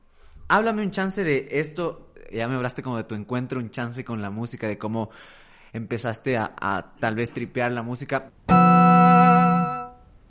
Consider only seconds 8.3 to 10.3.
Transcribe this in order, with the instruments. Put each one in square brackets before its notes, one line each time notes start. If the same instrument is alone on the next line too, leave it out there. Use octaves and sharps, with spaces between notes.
[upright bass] D3 F3 [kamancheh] B3 E6